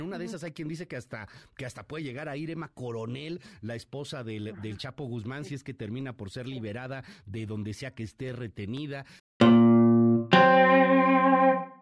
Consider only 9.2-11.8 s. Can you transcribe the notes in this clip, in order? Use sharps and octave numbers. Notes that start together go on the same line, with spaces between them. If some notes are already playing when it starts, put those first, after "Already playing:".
A#2
F#3 C4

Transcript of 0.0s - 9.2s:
una de esas hay quien dice que hasta, que hasta puede llegar a ir Emma Coronel, la esposa del, del Chapo Guzmán, si es que termina por ser liberada de donde sea que esté retenida.